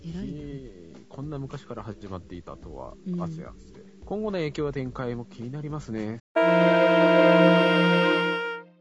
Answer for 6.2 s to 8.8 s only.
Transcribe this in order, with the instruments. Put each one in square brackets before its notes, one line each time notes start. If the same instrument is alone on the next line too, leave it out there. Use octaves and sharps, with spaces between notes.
[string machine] F3 D#4 C5 [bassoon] E4 [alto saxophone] A#4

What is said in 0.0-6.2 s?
えーこんな昔から始まっていたとはう、ん汗汗で。今後の影響や展開も気になりますね。